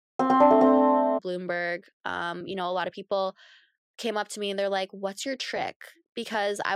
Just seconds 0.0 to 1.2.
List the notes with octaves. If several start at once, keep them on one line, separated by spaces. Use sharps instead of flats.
C4
C4
D4
A3
C4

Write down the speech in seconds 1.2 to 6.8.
Bloomberg. Um you know a lot of people came up to me and they're like, "What's your trick?" Because I